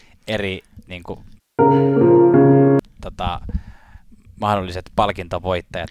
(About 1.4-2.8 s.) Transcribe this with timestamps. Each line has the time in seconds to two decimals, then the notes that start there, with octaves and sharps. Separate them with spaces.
1.59 C#3 A#4
1.96 F3 A#3
2.34 C#3